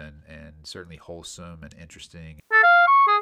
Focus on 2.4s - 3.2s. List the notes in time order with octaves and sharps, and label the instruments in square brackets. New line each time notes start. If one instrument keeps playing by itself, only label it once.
[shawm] A4
F5
C#6
G#4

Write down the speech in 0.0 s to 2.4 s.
and and certainly wholesome and interesting.